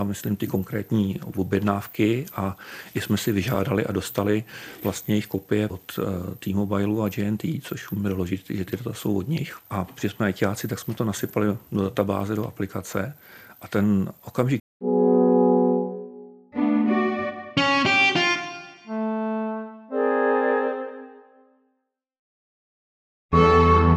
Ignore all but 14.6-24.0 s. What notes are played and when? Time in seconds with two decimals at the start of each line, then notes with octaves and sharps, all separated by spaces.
14.84 F#3 B3 G#4
16.56 A3 B3 D4
16.88 F#4 D5
17.57 C#4
17.86 G4
18.16 F4
18.87 A3
19.91 C4 G#4 A#4 D5
23.33 E2 G3 A4 C#6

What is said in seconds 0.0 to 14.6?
myslím, ty konkrétní objednávky a i jsme si vyžádali a dostali vlastně jejich kopie od eh, T-Mobile a GNT, což umíme doložit, že ty data jsou od nich. A protože jsme ITáci, tak jsme to nasypali do databáze, do aplikace. A ten okamžik,